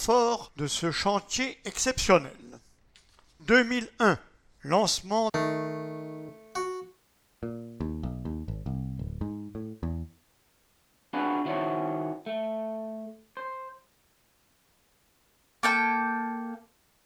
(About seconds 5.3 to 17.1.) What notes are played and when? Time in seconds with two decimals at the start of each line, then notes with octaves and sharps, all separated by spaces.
5.34 D#3 A3
6.55 F#4
7.43 A#2
7.81 D#2
8.03 B1
8.25 D#2
8.48 G#1
8.66 C2
8.99 D1
9.21 G#2
9.55 A2
9.83 E2
11.13 D4 F4 F#4 G#4 B4
11.45 D#3 E4 F#4 C5 C#5
12.26 A3
13.37 C5
15.63 A#3 A4 G5 A5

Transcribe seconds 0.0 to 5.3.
forts de ce chantier exceptionnel. 2001. Lancement